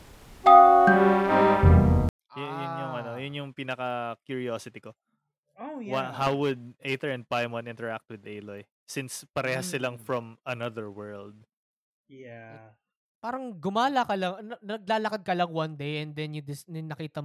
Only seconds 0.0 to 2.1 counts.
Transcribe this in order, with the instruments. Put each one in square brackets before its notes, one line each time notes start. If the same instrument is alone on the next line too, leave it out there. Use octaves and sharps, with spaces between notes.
[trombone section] C#4 F#4 [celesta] F5 G5 D#6
[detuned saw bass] G3 [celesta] G6
[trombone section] G#2 C4 D#4
[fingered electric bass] F1 E2 [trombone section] G#2 B2 A#3